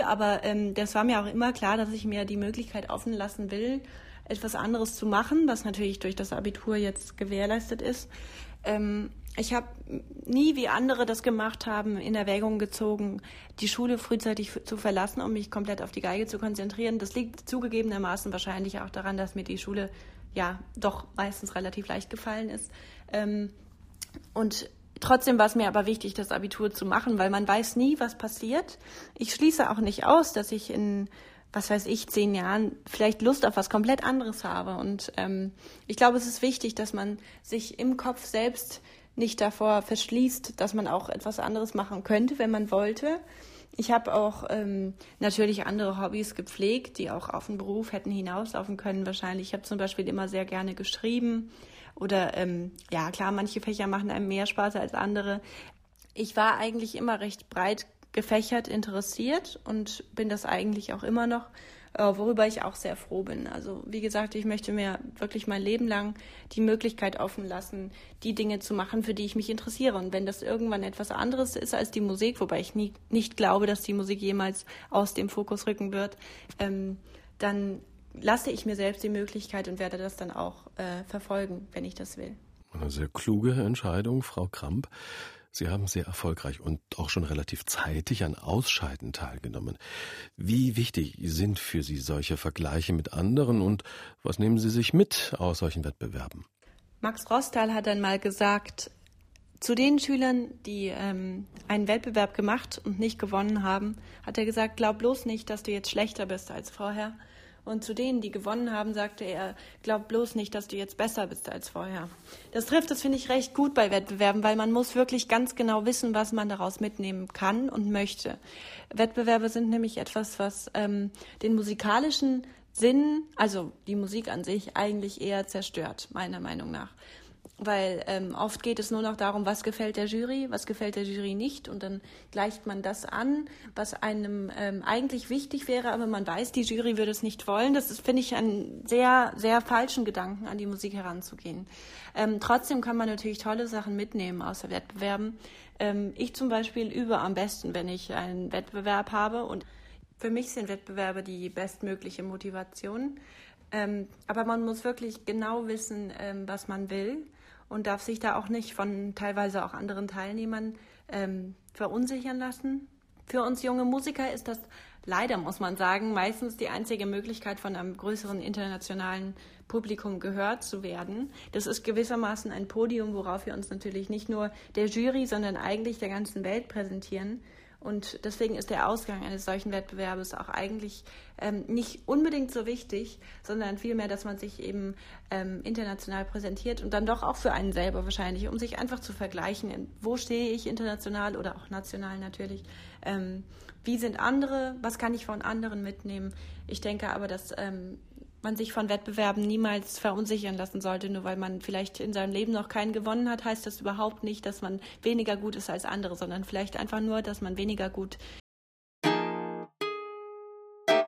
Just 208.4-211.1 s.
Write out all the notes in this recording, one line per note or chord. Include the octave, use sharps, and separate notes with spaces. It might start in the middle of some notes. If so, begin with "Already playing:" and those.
F3 A#3 D#4 G#4 F5 A5
G#4
A3 A#3 D#4 G4 C5 E5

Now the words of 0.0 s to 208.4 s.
Aber ähm, das war mir auch immer klar, dass ich mir die Möglichkeit offen lassen will, etwas anderes zu machen, was natürlich durch das Abitur jetzt gewährleistet ist. Ähm, ich habe nie, wie andere das gemacht haben, in Erwägung gezogen, die Schule frühzeitig zu verlassen, um mich komplett auf die Geige zu konzentrieren. Das liegt zugegebenermaßen wahrscheinlich auch daran, dass mir die Schule ja doch meistens relativ leicht gefallen ist. Ähm, und trotzdem war es mir aber wichtig, das Abitur zu machen, weil man weiß nie, was passiert. Ich schließe auch nicht aus, dass ich in was weiß ich, zehn Jahren vielleicht Lust auf was komplett anderes habe. Und ähm, ich glaube, es ist wichtig, dass man sich im Kopf selbst nicht davor verschließt, dass man auch etwas anderes machen könnte, wenn man wollte. Ich habe auch ähm, natürlich andere Hobbys gepflegt, die auch auf den Beruf hätten hinauslaufen können wahrscheinlich. Ich habe zum Beispiel immer sehr gerne geschrieben oder ähm, ja klar, manche Fächer machen einem mehr Spaß als andere. Ich war eigentlich immer recht breit gefächert interessiert und bin das eigentlich auch immer noch. Äh, worüber ich auch sehr froh bin. Also wie gesagt, ich möchte mir wirklich mein Leben lang die Möglichkeit offen lassen, die Dinge zu machen, für die ich mich interessiere. Und wenn das irgendwann etwas anderes ist als die Musik, wobei ich nie, nicht glaube, dass die Musik jemals aus dem Fokus rücken wird, ähm, dann lasse ich mir selbst die Möglichkeit und werde das dann auch äh, verfolgen, wenn ich das will. Eine sehr kluge Entscheidung, Frau Kramp. Sie haben sehr erfolgreich und auch schon relativ zeitig an Ausscheiden teilgenommen. Wie wichtig sind für Sie solche Vergleiche mit anderen und was nehmen Sie sich mit aus solchen Wettbewerben? Max Rostal hat einmal gesagt, zu den Schülern, die ähm, einen Wettbewerb gemacht und nicht gewonnen haben, hat er gesagt, glaub bloß nicht, dass du jetzt schlechter bist als vorher, und zu denen, die gewonnen haben, sagte er, glaub bloß nicht, dass du jetzt besser bist als vorher. Das trifft das, finde ich, recht gut bei Wettbewerben, weil man muss wirklich ganz genau wissen, was man daraus mitnehmen kann und möchte. Wettbewerbe sind nämlich etwas, was ähm, den musikalischen Sinn, also die Musik an sich, eigentlich eher zerstört, meiner Meinung nach weil ähm, oft geht es nur noch darum, was gefällt der Jury, was gefällt der Jury nicht und dann gleicht man das an, was einem ähm, eigentlich wichtig wäre, aber man weiß, die Jury würde es nicht wollen. Das ist, finde ich, einen sehr, sehr falschen Gedanken, an die Musik heranzugehen. Ähm, trotzdem kann man natürlich tolle Sachen mitnehmen aus Wettbewerben. Ähm, ich zum Beispiel übe am besten, wenn ich einen Wettbewerb habe und für mich sind Wettbewerbe die bestmögliche Motivation. Ähm, aber man muss wirklich genau wissen, ähm, was man will und darf sich da auch nicht von teilweise auch anderen Teilnehmern ähm, verunsichern lassen. Für uns junge Musiker ist das leider, muss man sagen, meistens die einzige Möglichkeit, von einem größeren internationalen Publikum gehört zu werden. Das ist gewissermaßen ein Podium, worauf wir uns natürlich nicht nur der Jury, sondern eigentlich der ganzen Welt präsentieren. Und deswegen ist der Ausgang eines solchen Wettbewerbes auch eigentlich ähm, nicht unbedingt so wichtig, sondern vielmehr, dass man sich eben ähm, international präsentiert und dann doch auch für einen selber wahrscheinlich, um sich einfach zu vergleichen, wo stehe ich international oder auch national natürlich, ähm, wie sind andere, was kann ich von anderen mitnehmen. Ich denke aber, dass ähm, man sich von Wettbewerben niemals verunsichern lassen sollte. Nur weil man vielleicht in seinem Leben noch keinen gewonnen hat, heißt das überhaupt nicht, dass man weniger gut ist als andere, sondern vielleicht einfach nur, dass man weniger gut